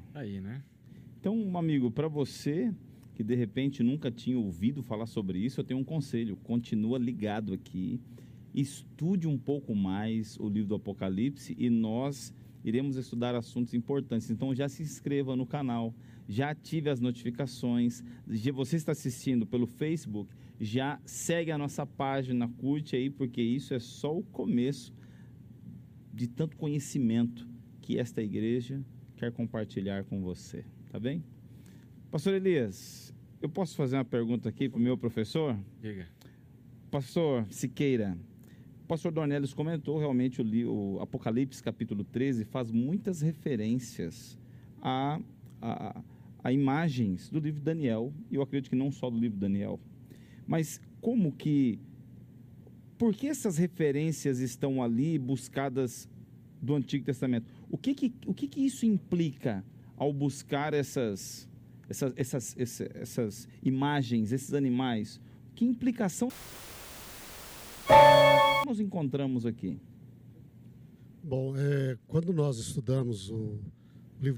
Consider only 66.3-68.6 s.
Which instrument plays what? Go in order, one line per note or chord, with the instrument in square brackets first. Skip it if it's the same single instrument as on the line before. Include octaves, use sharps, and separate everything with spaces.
[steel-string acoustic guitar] C#3 [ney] D5 [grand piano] D#5 A5 [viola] C#6